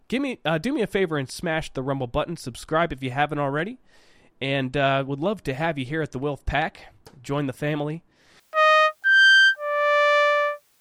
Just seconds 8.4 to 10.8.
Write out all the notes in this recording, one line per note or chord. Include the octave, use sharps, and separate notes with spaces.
D#5
G6
D5